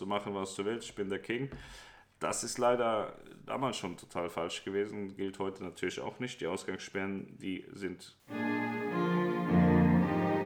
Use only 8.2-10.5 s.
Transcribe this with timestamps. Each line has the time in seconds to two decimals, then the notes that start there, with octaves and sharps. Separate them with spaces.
8.29 A#2 G#3 D4 G#4
8.86 D3 F3 A#3 F4
9.44 F2 D3 F3 A#3
10.01 G#2 F3 G#3 D#4 G4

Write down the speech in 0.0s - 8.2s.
du machen, was du willst, ich bin der King. Das ist leider damals schon total falsch gewesen, gilt heute natürlich auch nicht. Die Ausgangssperren, die sind